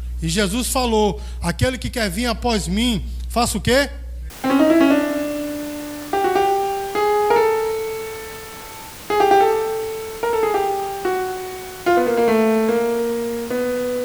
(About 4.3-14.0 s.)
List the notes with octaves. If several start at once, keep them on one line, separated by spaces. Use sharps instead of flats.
C4
C#4
D#4
E4
C#4
D4
G4
F#4
G4
G#4
A#4
A4
G#4
G4
G4
A4
A#4
A4
G#4
G4
F#4
F4
B3
A#3
A#3
A3
A#3
B3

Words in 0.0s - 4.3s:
E Jesus falou: aquele que quer vir após mim, faça o quê?